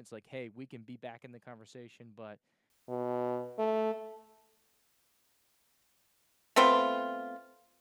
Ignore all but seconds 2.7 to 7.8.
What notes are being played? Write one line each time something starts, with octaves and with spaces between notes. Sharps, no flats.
B2
A3
A3 B3 C4 F4